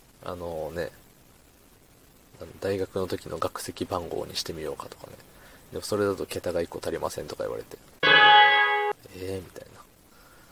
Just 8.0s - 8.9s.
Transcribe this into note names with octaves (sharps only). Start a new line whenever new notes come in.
G#4 B4 C#5